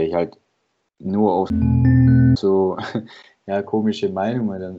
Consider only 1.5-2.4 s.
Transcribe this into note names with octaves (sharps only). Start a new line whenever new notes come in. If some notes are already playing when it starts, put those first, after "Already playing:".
Already playing: E2 A3 C4
B2
C4
A3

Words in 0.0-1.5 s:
ich halt nur auf